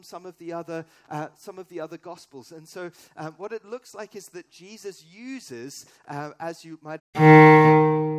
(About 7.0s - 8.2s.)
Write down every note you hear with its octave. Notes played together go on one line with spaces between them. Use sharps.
D#3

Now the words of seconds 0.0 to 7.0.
some of the other, uh, some of the other gospels. And so, uh, what it looks like is that Jesus uses, uh, as you might